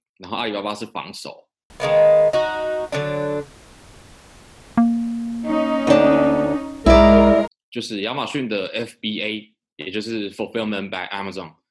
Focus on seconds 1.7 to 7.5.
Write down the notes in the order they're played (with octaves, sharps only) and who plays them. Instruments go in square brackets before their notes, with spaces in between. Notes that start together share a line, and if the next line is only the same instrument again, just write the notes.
[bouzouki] D#3 G#3 A#3 B3
D#4 F#4
D3 F#3 D4
[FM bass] A#3
[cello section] C#4 D#4
[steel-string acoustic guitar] D2 D4
[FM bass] B1 [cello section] G#2 G#3 A#4 [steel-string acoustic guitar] E4 D5